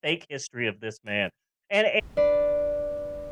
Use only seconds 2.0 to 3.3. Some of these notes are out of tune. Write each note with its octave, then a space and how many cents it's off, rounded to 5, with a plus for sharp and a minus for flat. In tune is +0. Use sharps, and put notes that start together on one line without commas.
D4 +0 B4 +0 D5 +0